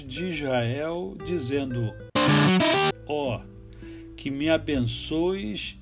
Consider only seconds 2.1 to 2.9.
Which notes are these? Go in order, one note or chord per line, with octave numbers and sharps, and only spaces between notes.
D4 C5
D3 G#3
F#3
D#4 E4
D#2 G4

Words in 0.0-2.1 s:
de Israel, dizendo: